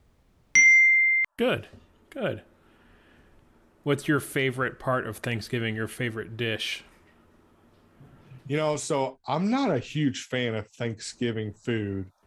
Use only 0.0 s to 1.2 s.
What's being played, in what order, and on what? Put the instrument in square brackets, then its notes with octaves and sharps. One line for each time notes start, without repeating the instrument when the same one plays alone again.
[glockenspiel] C7